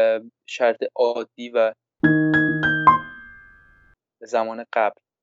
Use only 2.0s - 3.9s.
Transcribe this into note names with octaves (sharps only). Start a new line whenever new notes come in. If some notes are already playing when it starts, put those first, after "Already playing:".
D#3 G#6
G#6
D#3
G6
C6